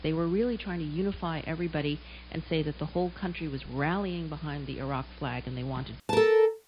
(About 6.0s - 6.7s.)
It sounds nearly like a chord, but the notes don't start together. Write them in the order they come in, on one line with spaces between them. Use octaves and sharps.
A5 A#4 A4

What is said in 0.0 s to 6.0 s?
They were really trying to unify everybody and say that the whole country was rallying behind the Iraq flag and they wanted